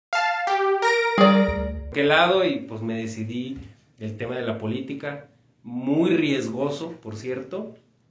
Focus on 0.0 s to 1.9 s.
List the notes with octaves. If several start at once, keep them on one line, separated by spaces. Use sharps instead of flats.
F5 A5
G4
A#4 A#6 D7
G3 G#4 D5
D2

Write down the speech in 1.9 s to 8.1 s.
qué lado y pues me decidí el tema de la política, muy riesgoso, por cierto,